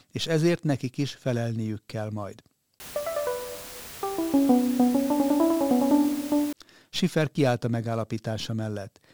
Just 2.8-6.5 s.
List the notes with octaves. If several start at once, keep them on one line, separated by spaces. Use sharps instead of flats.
D5
E5
D5
B4
G4
E4
C#4
B3
B3
C#4
D4
C#4
D4
E4
E4
C#4
B3
C#4
D4
D4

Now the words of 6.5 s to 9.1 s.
Schiffer kiállt a megállapítása mellett.